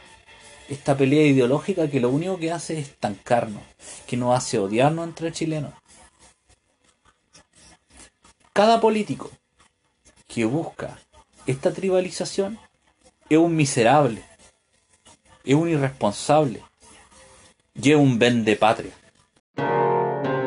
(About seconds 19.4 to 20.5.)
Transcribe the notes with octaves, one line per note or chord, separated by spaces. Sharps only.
C#3 F3 A3 D4 F#4 A#4
C3